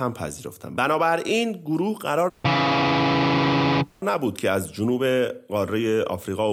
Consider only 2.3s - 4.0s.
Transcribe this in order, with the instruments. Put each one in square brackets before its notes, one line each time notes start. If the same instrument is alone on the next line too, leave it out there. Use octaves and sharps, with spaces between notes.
[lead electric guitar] C#3 E3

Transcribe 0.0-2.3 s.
هم پذیرفتن. بنابراین گروه قرار